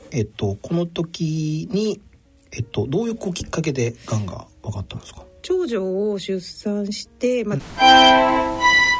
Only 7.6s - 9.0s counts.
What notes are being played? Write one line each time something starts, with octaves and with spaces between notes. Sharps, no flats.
C4 E4 A4 G5 G6
B5 B6